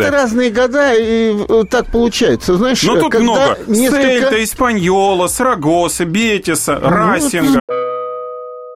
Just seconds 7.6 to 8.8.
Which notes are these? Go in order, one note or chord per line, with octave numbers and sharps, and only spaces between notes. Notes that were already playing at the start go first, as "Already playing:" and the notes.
B4 D#5 D#6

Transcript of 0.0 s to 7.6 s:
Это разные года, и э, так получается. Знаешь, Но тут когда много. несколько- Сельта, Испаньола, Сарагоса, Бетиса, Ну, это Расинга.